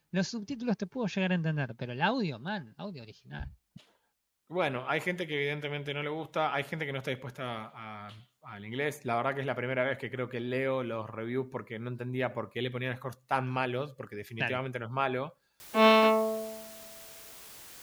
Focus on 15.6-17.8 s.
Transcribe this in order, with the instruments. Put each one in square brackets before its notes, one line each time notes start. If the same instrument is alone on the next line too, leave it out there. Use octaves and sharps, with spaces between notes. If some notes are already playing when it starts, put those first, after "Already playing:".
[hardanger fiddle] A3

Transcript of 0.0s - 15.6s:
Los subtítulos te puedo llegar a entender, pero el audio, man, audio original. Bueno, hay gente que evidentemente no le gusta, hay gente que no está dispuesta al inglés. La verdad que es la primera vez que creo que leo los reviews porque no entendía por qué le ponían scores tan malos, porque definitivamente no es malo.